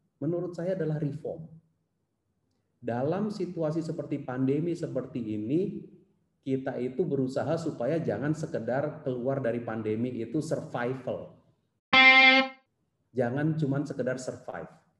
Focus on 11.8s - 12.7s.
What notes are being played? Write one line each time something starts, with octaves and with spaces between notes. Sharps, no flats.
C4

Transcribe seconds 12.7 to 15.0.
Jangan cuma sekedar survive.